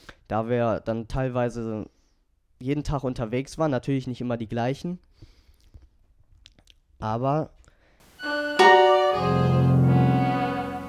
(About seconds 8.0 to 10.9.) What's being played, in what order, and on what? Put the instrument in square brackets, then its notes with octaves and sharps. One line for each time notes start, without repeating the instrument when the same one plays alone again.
[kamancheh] D4 F#6
[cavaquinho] F#4 A#5 [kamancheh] D5
[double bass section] F1 C2 F2 [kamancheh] G#4 C5
[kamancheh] B3 C#4